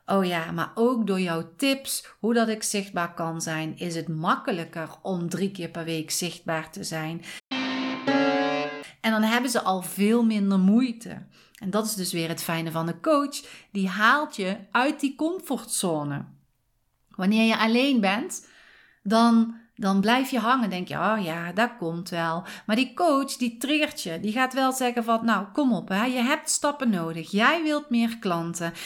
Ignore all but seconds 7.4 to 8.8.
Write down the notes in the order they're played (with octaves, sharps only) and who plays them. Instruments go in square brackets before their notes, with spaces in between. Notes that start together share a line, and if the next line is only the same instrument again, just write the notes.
[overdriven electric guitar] C#2 C4
[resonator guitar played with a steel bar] C#4 [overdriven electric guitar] A4 D5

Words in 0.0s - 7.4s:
Oh ja, maar ook door jouw tips, hoe dat ik zichtbaar kan zijn, is het makkelijker om drie keer per week zichtbaar te zijn.